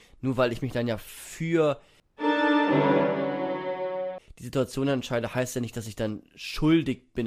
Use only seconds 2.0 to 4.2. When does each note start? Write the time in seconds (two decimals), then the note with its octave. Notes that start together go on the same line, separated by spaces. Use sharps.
2.21 D4 D#4 A4 A#4 A5
2.69 D3 E3 F#3 G3 C#4 D4
3.07 F#3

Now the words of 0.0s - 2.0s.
nur weil ich mich dann ja für